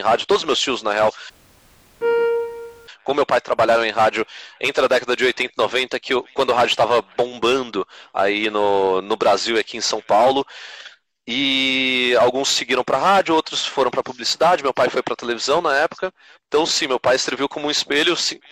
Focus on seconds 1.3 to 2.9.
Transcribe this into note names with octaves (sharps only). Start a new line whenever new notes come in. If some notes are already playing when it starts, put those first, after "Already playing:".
A#4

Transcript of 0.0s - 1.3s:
rádio, todos meus tios, na real,